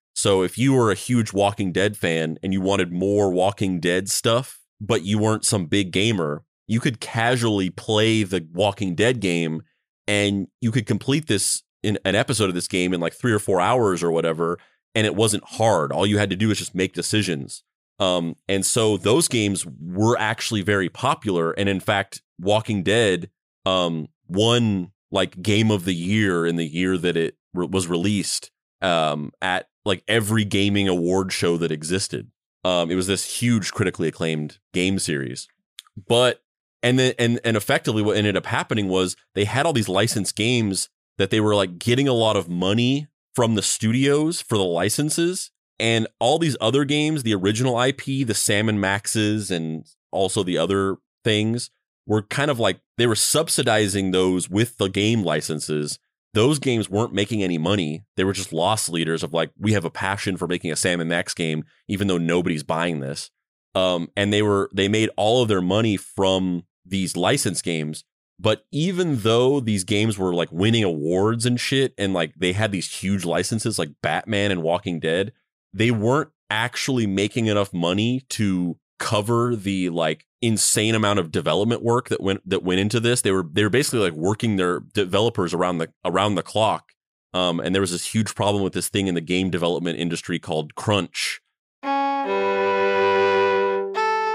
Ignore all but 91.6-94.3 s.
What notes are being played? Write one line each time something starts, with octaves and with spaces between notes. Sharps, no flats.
C#4
G3 B4
A4